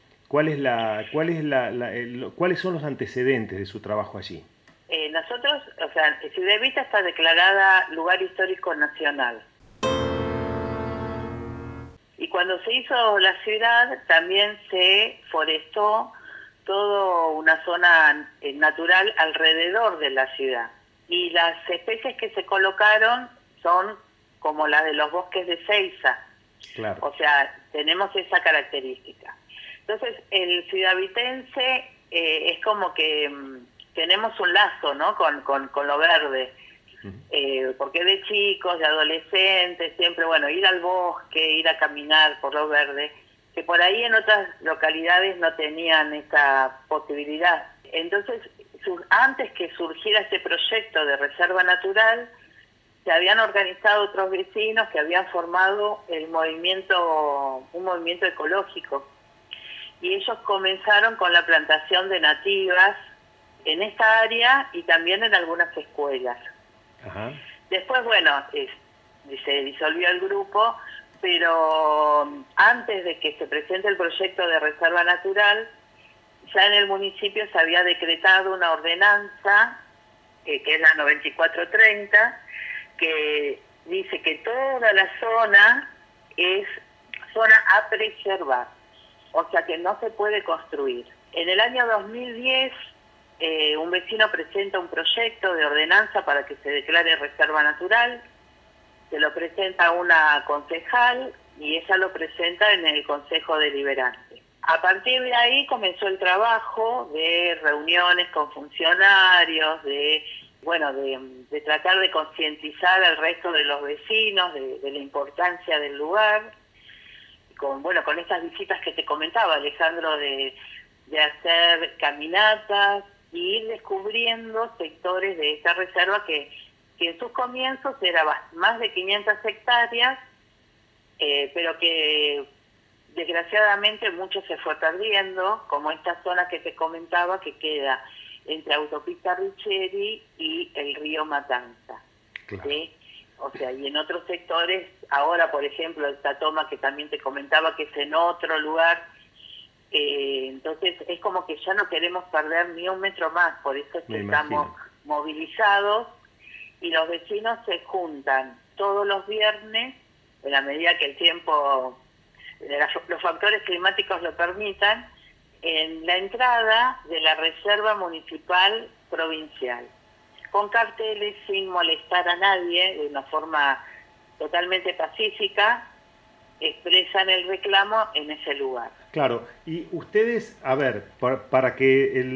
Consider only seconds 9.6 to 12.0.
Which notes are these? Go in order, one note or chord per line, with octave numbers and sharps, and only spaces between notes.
E1 F#2 A#2 A3 C5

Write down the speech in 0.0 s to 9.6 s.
¿Cuál es la, cuál es la, ¿Cuáles son los antecedentes de su trabajo allí? Eh, nosotros, o sea, Ciudad Vista está declarada lugar histórico nacional.